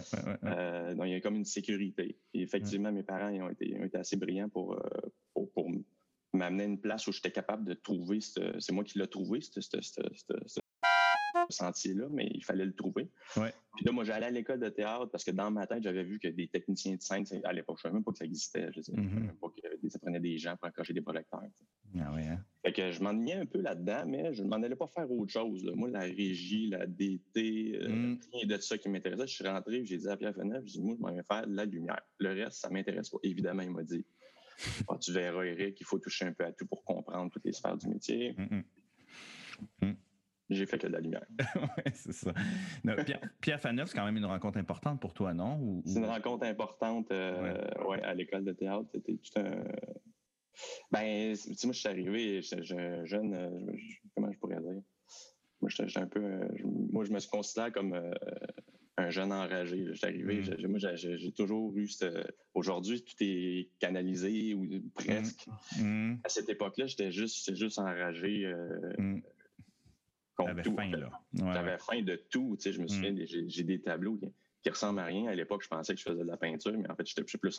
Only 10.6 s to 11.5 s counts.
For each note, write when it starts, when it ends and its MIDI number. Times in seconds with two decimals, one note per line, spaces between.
10.83 11.14 77
10.83 11.14 79
10.83 11.14 83
11.14 11.29 80
11.35 11.42 65